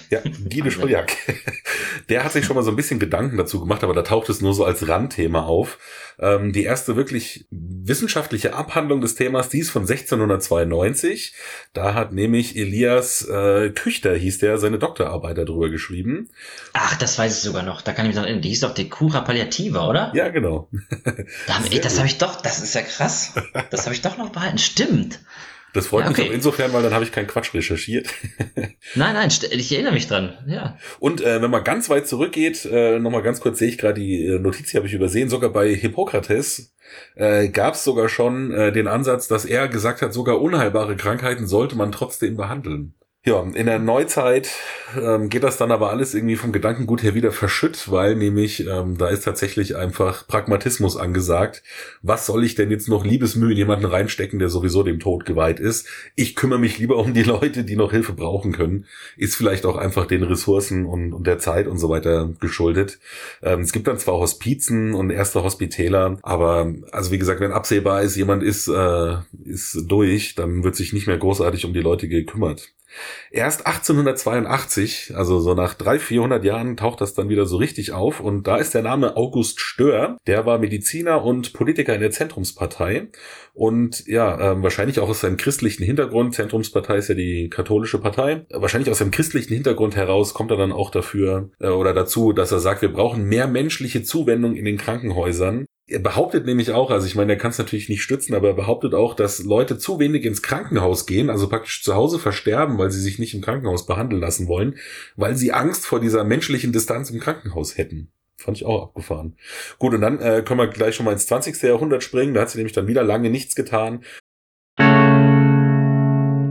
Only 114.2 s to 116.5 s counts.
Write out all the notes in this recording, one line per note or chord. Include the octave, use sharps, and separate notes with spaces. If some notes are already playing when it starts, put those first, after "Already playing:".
C#3 A3 F#4 C#5